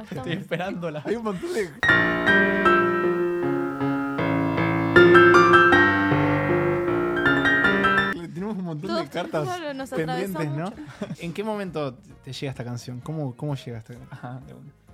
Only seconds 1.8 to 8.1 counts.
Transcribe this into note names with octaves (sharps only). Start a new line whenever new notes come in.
A#6
A#1 F6 A6
G3 G6 A#6
F3 E6 G6
F3
C#3
C#3
A1
A1
F3 F6 A6
E6 G6
F3 D6 F6
E6 G6
G2 G6 A#6
G1
F3
A#1
G6
C#3 F6 A6
A6
G6 A#6
G3 F6 A6
E6 G6
A6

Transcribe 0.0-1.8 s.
estamos- Estoy esperándola. Hay un montón de,